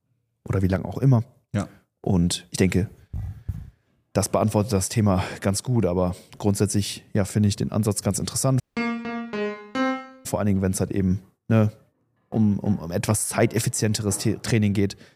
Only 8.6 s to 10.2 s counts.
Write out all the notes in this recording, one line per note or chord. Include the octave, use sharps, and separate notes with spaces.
A#3
A#3
G#3
C4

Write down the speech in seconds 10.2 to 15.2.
Vor allen Dingen, wenn es halt eben ne, um, um, um etwas zeiteffizienteres Training geht.